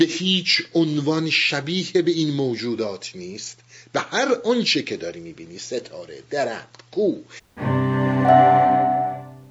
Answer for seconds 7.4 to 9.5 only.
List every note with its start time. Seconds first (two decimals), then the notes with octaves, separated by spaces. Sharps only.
7.59 G2 C3 D4
8.25 E5 F#5